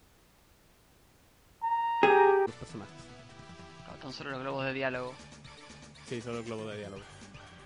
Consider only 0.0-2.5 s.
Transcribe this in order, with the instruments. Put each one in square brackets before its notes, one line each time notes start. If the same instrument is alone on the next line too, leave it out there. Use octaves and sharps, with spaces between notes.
[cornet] A#5
[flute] G4 [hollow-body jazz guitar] G#4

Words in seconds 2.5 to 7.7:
los personajes. Ah, Tan solo los globos de diálogo. Sí, solo el globo de diálogo.